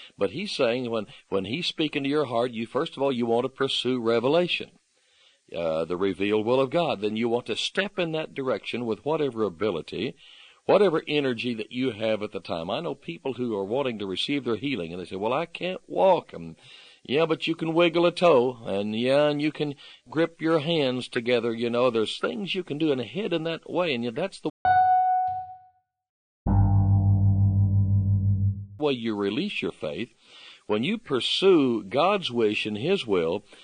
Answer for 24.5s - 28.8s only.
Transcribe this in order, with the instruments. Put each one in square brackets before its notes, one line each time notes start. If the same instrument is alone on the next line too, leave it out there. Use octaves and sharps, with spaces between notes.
[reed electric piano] F#5
[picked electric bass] G#1 G2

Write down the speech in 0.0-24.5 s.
but He's saying when, when He's speaking to your heart, you, first of all, you want to pursue revelation. Uh, the revealed will of God. Then you want to step in that direction with whatever ability, whatever energy that you have at the time. I know people who are wanting to receive their healing and they say, well, I can't walk. And yeah, but you can wiggle a toe, and yeah, and you can grip your hands together. You know, there's things you can do and head in that way, and that's the